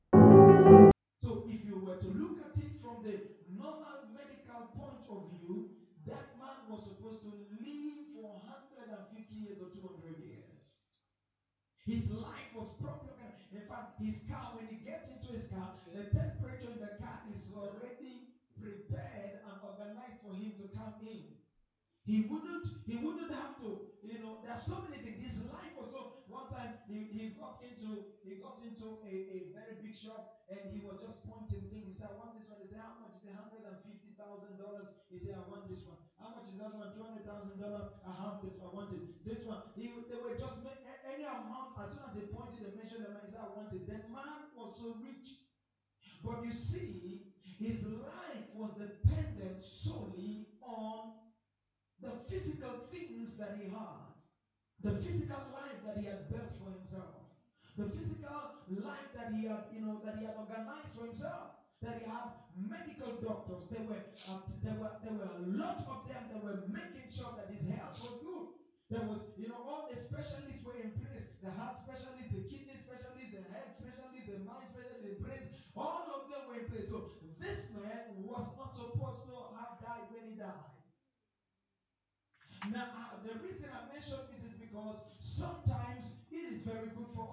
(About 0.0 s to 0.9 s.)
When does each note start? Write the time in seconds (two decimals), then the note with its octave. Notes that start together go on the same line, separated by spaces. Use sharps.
0.13 A2 E3 G#3 C#4 F#4
0.31 G4
0.49 F#4
0.66 G#2 E3 A3 G4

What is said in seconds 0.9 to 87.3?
So, if you were to look at it from the normal medical point of view, that man was supposed to live for 150 years or 200 years. His life was properly In fact, his car, when he gets into his car, the temperature in the car is already prepared and organized for him to come in. He wouldn't, he wouldn't have to, you know, there's so many things. His life was so one time he, he got into he got into a, a very big shop and he was just pointing things. He said, I want this one. He said, How much? He said, hundred and fifty thousand dollars. He said, I want this one. How much is that one? Two hundred thousand dollars. I have this one. I want it. This one. He they were just any amount as soon as he pointed and mentioned the man, he said, I want it. The man was so rich. But you see, his life was dependent solely on the physical things that he had, the physical life that he had built for himself, the physical life that he had, you know, that he had organized for himself. That he had medical doctors. There were, uh, there were, there were a lot of them that were making sure that his health was good. There was, you know, all the specialists were in place. The heart specialist, the kidney specialist, the head specialist, the mind specialist, the brain. All of them were in place. So this man was not supposed to have died when he died. Now, uh, the reason I mention this is because sometimes it is very good for